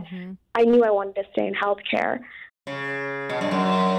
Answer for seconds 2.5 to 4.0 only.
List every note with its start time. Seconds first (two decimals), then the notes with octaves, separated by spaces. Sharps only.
2.67 C#3
3.30 B2
3.41 G2
3.51 F#2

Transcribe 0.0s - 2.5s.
mm-hmm. I knew I wanted to stay in healthcare.